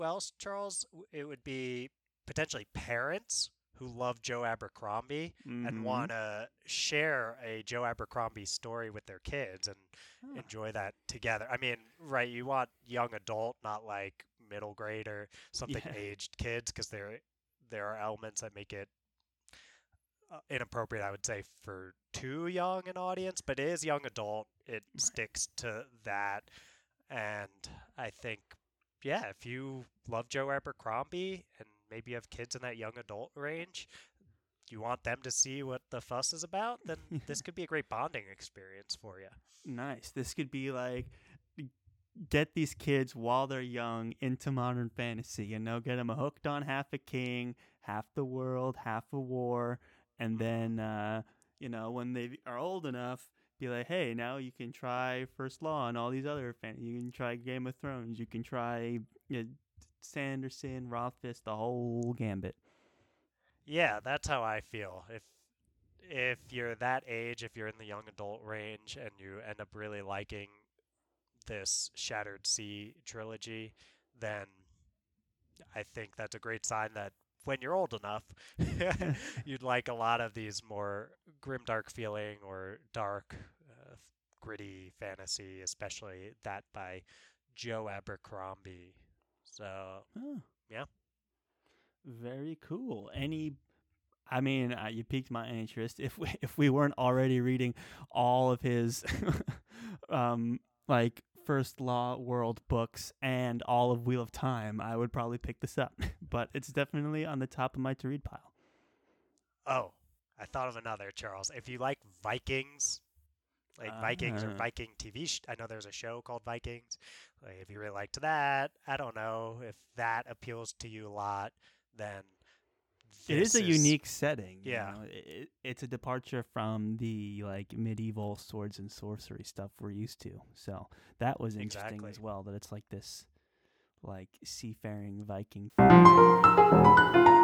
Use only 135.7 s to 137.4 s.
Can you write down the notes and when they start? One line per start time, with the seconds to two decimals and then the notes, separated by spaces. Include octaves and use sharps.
135.78 C2
135.90 F3
136.05 C6
136.17 A#4
136.44 E6
136.57 G#4
136.72 E1
136.84 B5
136.97 F#6
137.14 F4
137.26 A#5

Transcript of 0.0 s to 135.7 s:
else, Charles? It would be potentially parents who love Joe Abercrombie Mhm. and want to share a Joe Abercrombie story with their kids and Huh. enjoy that together. I mean, right? You want young adult, not like middle grade or something Yeah. aged kids, because there there are elements that make it uh, inappropriate. I would say for too young an audience, but it is young adult. It Right. sticks to that, and I think, yeah, if you love Joe Abercrombie and maybe you have kids in that young adult range. You want them to see what the fuss is about, then this could be a great bonding experience for you. Nice. This could be like get these kids while they're young into modern fantasy. You know, get them hooked on half a king, half the world, half a war, and then uh, you know when they are old enough, be like, hey, now you can try First Law and all these other fan. You can try Game of Thrones. You can try you know, Sanderson, Rothfuss, the whole gambit. Yeah, that's how I feel. If if you're that age, if you're in the young adult range and you end up really liking this Shattered Sea trilogy, then I think that's a great sign that when you're old enough, you'd like a lot of these more grimdark feeling or dark, uh, gritty fantasy, especially that by Joe Abercrombie. So, Oh. Yeah. Very cool. Any I mean, uh, you piqued my interest. If we if we weren't already reading all of his um like first law world books and all of Wheel of Time, I would probably pick this up. But it's definitely on the top of my to read pile. Oh, I thought of another, Charles. If you like Vikings, like uh-huh. Vikings or. Viking TV, sh- I know there's a show called Vikings. Like if you really liked that, I don't know if that appeals to you a lot, then it is a unique setting. you Yeah. know. It, it's a departure from the like medieval swords and sorcery stuff we're used to. So that was interesting Exactly. as well. That it's like this, like seafaring Viking